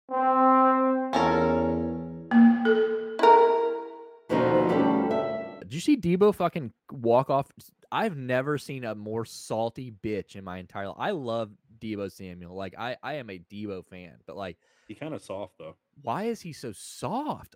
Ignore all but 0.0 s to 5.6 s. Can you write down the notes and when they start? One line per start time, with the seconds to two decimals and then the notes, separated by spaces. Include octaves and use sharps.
0.11 C4
1.13 E2 C#4 A4 A#4
2.31 A#3
2.65 A4
3.19 E4 A#4
4.29 D#2 B2 D3 F3 C4 D#4
4.69 D2 G3 C#4 D4 A4 G5
5.11 E5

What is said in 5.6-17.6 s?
Did you see Deebo fucking walk off? I've never seen a more salty bitch in my entire life. I love Deebo Samuel. Like, I, I am a Deebo fan, but like, He kind of soft though. why is he so soft?